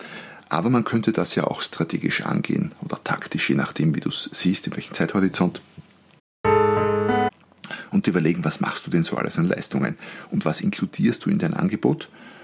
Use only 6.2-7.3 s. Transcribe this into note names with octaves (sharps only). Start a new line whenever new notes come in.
G#2 A4
G#2
B3